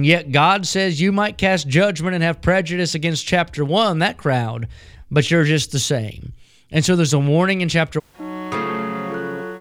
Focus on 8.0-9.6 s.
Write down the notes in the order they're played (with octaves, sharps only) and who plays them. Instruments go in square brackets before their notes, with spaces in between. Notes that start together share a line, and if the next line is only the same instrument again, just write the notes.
[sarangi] F#3 [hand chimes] D#4
[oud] C#3 F3 A3 [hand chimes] D#6 C7
[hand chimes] F4 A4 F#6